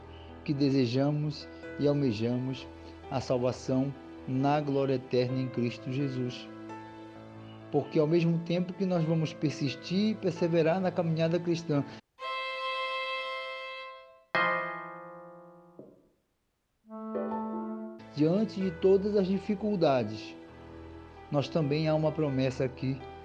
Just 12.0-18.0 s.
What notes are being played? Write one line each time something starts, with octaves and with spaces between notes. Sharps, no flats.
C5 E5
E3 F3 C5 D#5 E5 G#5
A3
G4 B4 D5
A5
F4